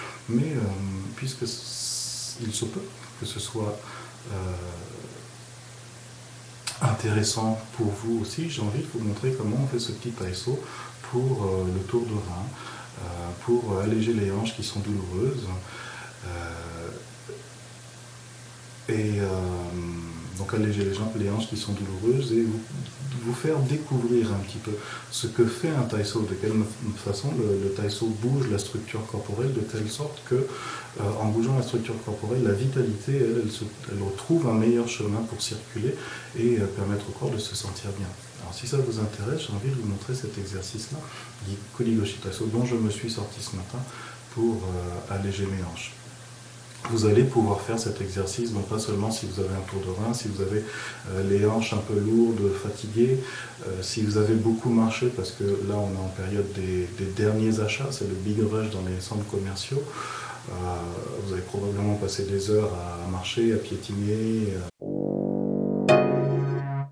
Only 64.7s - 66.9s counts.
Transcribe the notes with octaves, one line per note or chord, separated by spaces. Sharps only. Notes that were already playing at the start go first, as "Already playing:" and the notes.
G1
C#3 F4 F#4 G#4 D#5